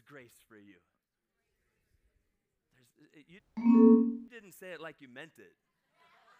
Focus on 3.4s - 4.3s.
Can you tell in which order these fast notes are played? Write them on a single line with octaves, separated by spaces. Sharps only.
A3 A#3 C4 C#4 A4